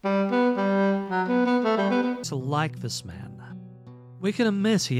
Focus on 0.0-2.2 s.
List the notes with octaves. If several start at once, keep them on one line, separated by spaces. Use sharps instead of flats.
G3
B3
G3
F#3
B3
B3
A3
G3
B3
B3